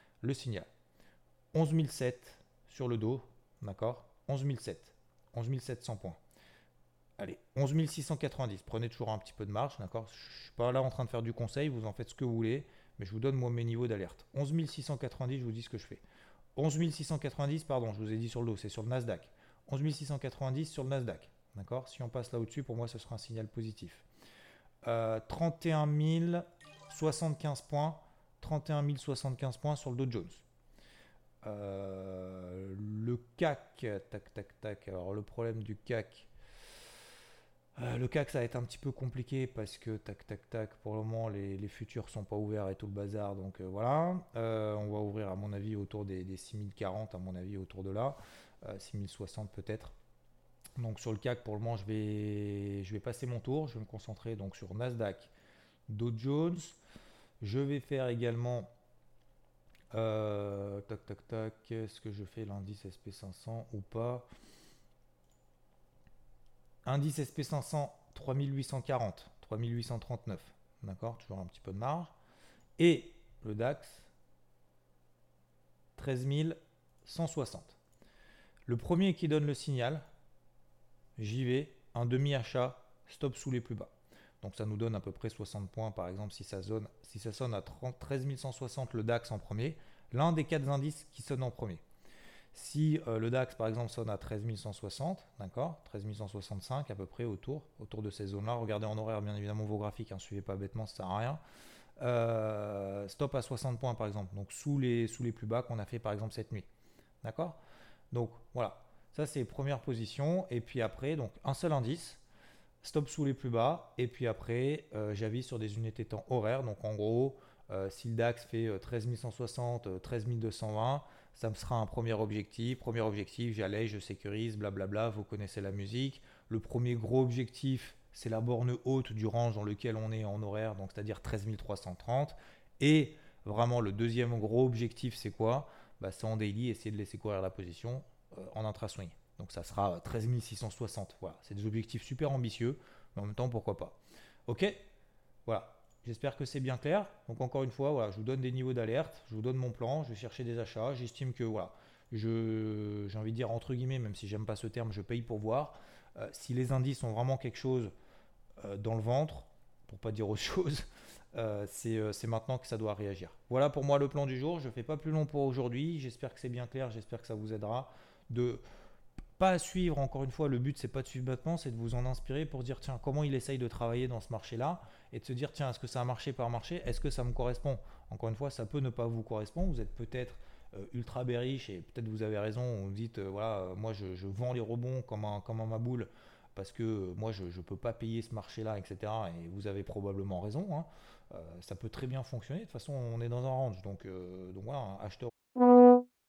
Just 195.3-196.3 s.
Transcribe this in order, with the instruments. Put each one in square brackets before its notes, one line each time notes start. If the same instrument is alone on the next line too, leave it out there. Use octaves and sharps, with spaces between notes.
[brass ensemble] B3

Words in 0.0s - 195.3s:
le signal. 11007 sur le dos, d'accord? 11007, 11700 points. Allez, 11 690. Prenez toujours un petit peu de marge, d'accord? Je ne suis pas là en train de faire du conseil, vous en faites ce que vous voulez, mais je vous donne moi mes niveaux d'alerte. 11 690, je vous dis ce que je fais. 11 690, pardon, je vous ai dit sur le dos, c'est sur le Nasdaq. 11 690 sur le Nasdaq, d'accord? Si on passe là au-dessus, pour moi, ce sera un signal positif. 31 euh, 075 points, 31 075 points sur le Dow Jones. Euh, le CAC, tac, tac, tac. Alors, le problème du CAC, euh, le CAC, ça va être un petit peu compliqué parce que tac, tac, tac, pour le moment, les, les futurs sont pas ouverts et tout le bazar. Donc voilà. On va ouvrir, à mon avis, autour des, 6040, à mon avis, autour de là. 6060 peut-être. Donc sur le CAC, pour le moment, je vais, je vais passer mon tour. Je vais me concentrer donc sur Nasdaq, Dow Jones. Je vais faire également. tac, tac, tac. Est-ce que je fais l'indice SP500 ou pas? Indice SP500 3840, 3839. D'accord? Toujours un petit peu de marge. Et le DAX 13160. Le premier qui donne le signal, j'y vais, un demi-achat, stop sous les plus bas. Donc ça nous donne à peu près 60 points par exemple si ça, sonne, à 30, 13 160 le DAX en premier. L'un des quatre indices qui sonne en premier. Si euh, le DAX, par exemple, sonne à 13 160, d'accord 13 165 à peu près autour, autour de ces zones-là. Regardez en horaire, bien évidemment, vos graphiques, hein, suivez pas bêtement, ça sert à rien. Euh, stop à 60 points, par exemple, donc sous les, sous les plus bas qu'on a fait, par exemple, cette nuit. D'accord Donc, voilà. Ça, c'est première position. Et puis après, donc, un seul indice, stop sous les plus bas. Et puis après, euh, j'avise sur des unités temps horaires. Donc, en gros, si le DAX fait 13 160, 13 220, ça me sera un premier objectif. Premier objectif, j'allais, je sécurise, blablabla, vous connaissez la musique. Le premier gros objectif, c'est la borne haute du range dans lequel on est en horaire, donc c'est-à-dire 13 330. Et vraiment, le deuxième gros objectif, c'est quoi? Bah, C'est en daily, essayer de laisser courir la position euh, en intra-swing. Donc ça sera 13 660. Voilà, c'est des objectifs super ambitieux, mais en même temps, pourquoi pas. Ok? Voilà, J'espère que c'est bien clair. Donc encore une fois, voilà, je vous donne des niveaux d'alerte, je vous donne mon plan, je vais chercher des achats. J'estime que voilà, je, j'ai envie de dire entre guillemets, même si j'aime pas ce terme, je paye pour voir. Euh, si les indices ont vraiment quelque chose euh, dans le ventre, pour pas dire autre chose, euh, c'est, c'est maintenant que ça doit réagir. Voilà pour moi le plan du jour. Je ne fais pas plus long pour aujourd'hui. J'espère que c'est bien clair. J'espère que ça vous aidera de pas suivre, encore une fois, le but c'est pas de suivre bêtement, c'est de vous en inspirer pour dire tiens, comment il essaye de travailler dans ce marché-là et de se dire tiens, est-ce que ça a marché par marché? Est-ce que ça me correspond? Encore une fois, ça peut ne pas vous correspondre, vous êtes peut-être euh, ultra bearish et peut-être vous avez raison, vous dites euh, voilà, euh, moi je, vends les rebonds comme un, comme un maboule parce que moi je ne peux pas payer ce marché-là, etc. Et vous avez probablement raison, hein. ça peut très bien fonctionner, de toute façon on est dans un range, donc, donc voilà, acheteur